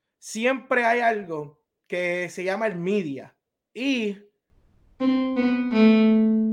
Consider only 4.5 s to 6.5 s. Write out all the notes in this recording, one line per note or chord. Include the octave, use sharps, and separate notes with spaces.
C4
B3
A3